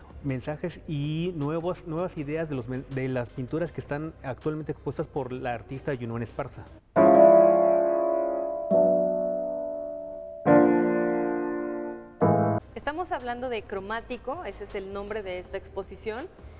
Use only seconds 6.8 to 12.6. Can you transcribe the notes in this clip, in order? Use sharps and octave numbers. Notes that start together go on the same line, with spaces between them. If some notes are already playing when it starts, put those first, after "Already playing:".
F3 G#3 C#4 E4 E5
F5
D5 E5
F#3 B3 D4 D5 E5
D3 F3 A#3 D4
A2 E3 G#3 D#5 F5